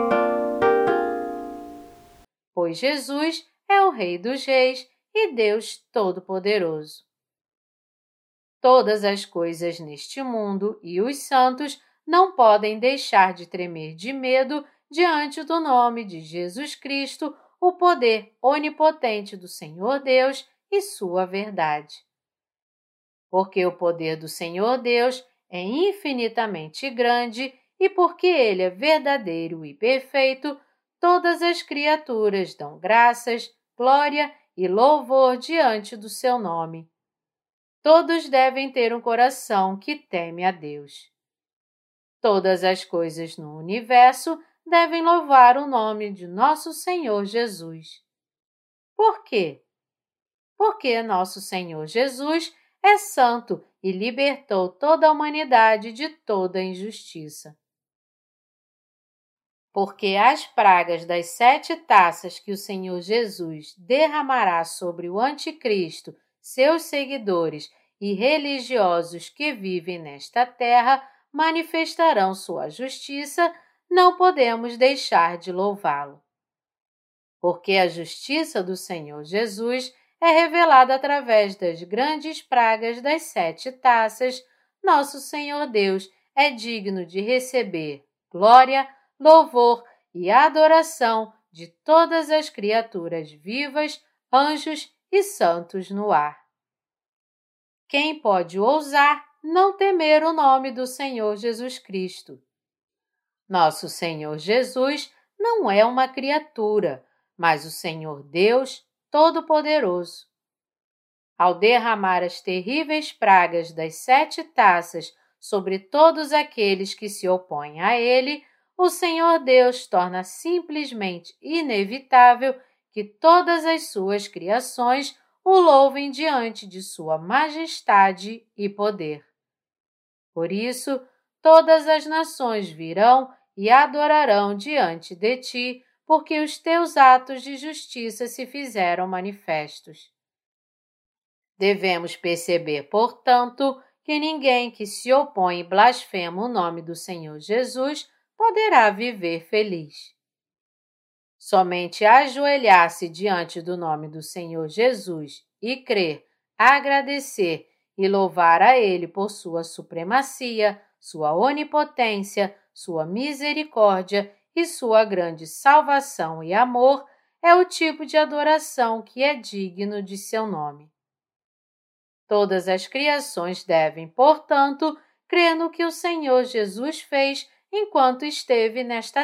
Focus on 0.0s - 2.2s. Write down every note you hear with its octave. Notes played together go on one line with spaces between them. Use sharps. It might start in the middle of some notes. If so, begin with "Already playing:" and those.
Already playing: A#3 C4
D4 F4
G4 A#4
F4 G#4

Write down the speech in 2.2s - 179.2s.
pois Jesus é o Rei dos Reis e Deus Todo-Poderoso. Todas as coisas neste mundo e os santos não podem deixar de tremer de medo diante do nome de Jesus Cristo, o poder onipotente do Senhor Deus e sua verdade. Porque o poder do Senhor Deus é infinitamente grande e porque ele é verdadeiro e perfeito, todas as criaturas dão graças, glória e louvor diante do seu nome Todos devem ter um coração que teme a Deus. Todas as coisas no universo devem louvar o nome de nosso Senhor Jesus. Por quê? Porque nosso Senhor Jesus é santo e libertou toda a humanidade de toda injustiça. Porque as pragas das sete taças que o Senhor Jesus derramará sobre o Anticristo, seus seguidores e religiosos que vivem nesta terra manifestarão sua justiça, não podemos deixar de louvá-lo. Porque a justiça do Senhor Jesus é revelada através das grandes pragas das sete taças, nosso Senhor Deus é digno de receber glória, louvor e adoração de todas as criaturas vivas, anjos e santos no ar. Quem pode ousar não temer o nome do Senhor Jesus Cristo? Nosso Senhor Jesus não é uma criatura, mas o Senhor Deus Todo-Poderoso. Ao derramar as terríveis pragas das sete taças sobre todos aqueles que se opõem a Ele, o Senhor Deus torna simplesmente inevitável que todas as suas criações o louvem diante de Sua majestade e poder. Por isso, todas as nações virão e adorarão diante de ti, porque os teus atos de justiça se fizeram manifestos. Devemos perceber, portanto, que ninguém que se opõe e blasfema o nome do Senhor Jesus poderá viver feliz. Somente ajoelhar-se diante do nome do Senhor Jesus e crer, agradecer e louvar a Ele por sua supremacia, sua onipotência, sua misericórdia e sua grande salvação e amor é o tipo de adoração que é digno de seu nome. Todas as criações devem, portanto, crer no que o Senhor Jesus fez enquanto esteve nesta